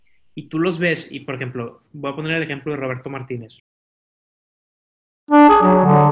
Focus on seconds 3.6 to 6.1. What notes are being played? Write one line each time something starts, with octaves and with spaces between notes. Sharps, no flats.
D4
G#4
F#3
D3